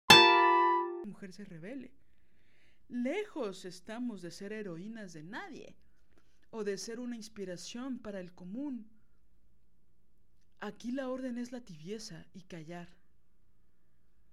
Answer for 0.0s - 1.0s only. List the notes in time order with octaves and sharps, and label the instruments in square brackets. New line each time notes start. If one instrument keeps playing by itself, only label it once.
[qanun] F4 G4 A#4 [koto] A5 [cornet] B5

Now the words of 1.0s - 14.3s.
mujer se revele. Lejos estamos de ser heroínas de nadie o de ser una inspiración para el común. Aquí la orden es la tibieza y callar.